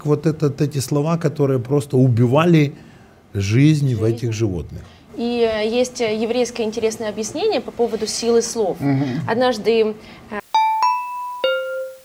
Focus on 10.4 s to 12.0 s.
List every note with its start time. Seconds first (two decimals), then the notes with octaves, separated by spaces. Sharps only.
10.54 A5
10.83 B5
11.44 C5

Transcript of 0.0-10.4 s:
вот этот, эти слова, которые просто убивали жизнь в этих животных. И э, есть э, еврейское интересное объяснение по поводу силы слов. Однажды э,